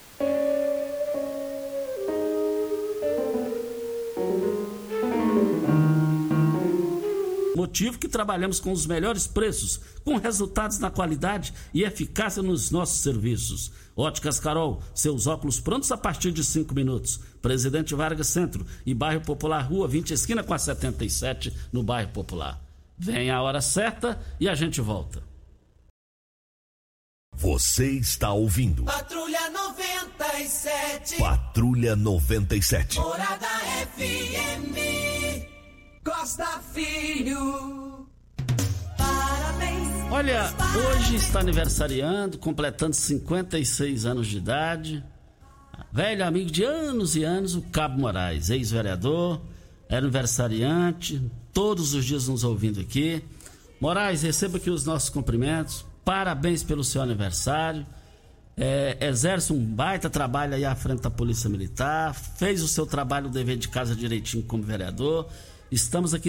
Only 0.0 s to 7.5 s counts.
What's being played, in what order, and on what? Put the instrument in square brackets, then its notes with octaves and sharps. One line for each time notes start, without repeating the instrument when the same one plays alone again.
[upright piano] C#4 [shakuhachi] D5
[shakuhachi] D5
[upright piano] C#4 [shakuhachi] D#5
[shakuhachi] C#5
C#5
C5
G4
[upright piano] D#4 [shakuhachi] G#4
[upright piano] D4 [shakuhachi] A4
[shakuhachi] A#4
[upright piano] C4 [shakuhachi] A4
[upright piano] B3
[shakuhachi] A4
A#4
[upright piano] F#3
G3
G#3
[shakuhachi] A4
[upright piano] B3
[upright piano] A#3 [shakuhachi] D#4
[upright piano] A3
G#3
[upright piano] G3 [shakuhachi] D#4
[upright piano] E3
D3
D#3
[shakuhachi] E4
D#4
[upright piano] D#3 [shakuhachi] E4
[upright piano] F#3
[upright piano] F3 [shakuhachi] D#4
[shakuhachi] E4
F4
G#4
G4
F#4
G4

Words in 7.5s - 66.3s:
motivo que trabalhamos com os melhores preços, com resultados na qualidade e eficácia nos nossos serviços. Óticas Carol, seus óculos prontos a partir de cinco minutos. Presidente Vargas Centro e Bairro Popular Rua 20, esquina com a 77, no Bairro Popular. Vem a hora certa e a gente volta. Você está ouvindo. Patrulha 97. Patrulha 97. Morada FM. Costa Filho. Parabéns. Olha, hoje está aniversariando, completando 56 anos de idade. Velho amigo de anos e anos, o Cabo Moraes, ex-vereador, é aniversariante, todos os dias nos ouvindo aqui. Moraes, receba aqui os nossos cumprimentos Parabéns pelo seu aniversário. É, exerce um baita trabalho aí à frente da Polícia Militar. Fez o seu trabalho, o dever de casa direitinho como vereador. Estamos aqui,